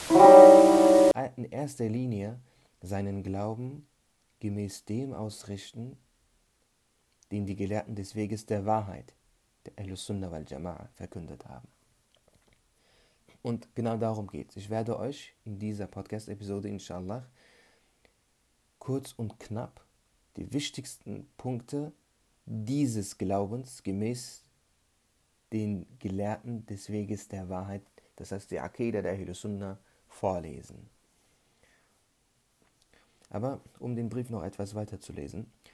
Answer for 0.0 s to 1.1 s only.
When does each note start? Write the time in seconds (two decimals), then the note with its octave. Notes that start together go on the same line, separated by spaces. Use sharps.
0.10 E4
0.15 F#3
0.19 G3
0.24 D#4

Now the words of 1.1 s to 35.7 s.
in erster Linie seinen Glauben gemäß dem ausrichten, den die Gelehrten des Weges der Wahrheit, der Ahl-Sunnah wal Jama'a, verkündet haben. Und genau darum geht es. Ich werde euch in dieser Podcast-Episode, inshallah, kurz und knapp die wichtigsten Punkte dieses Glaubens gemäß den Gelehrten des Weges der Wahrheit, das heißt die Akeda der Ahl Sunnah, vorlesen. Aber um den Brief noch etwas weiter zu lesen,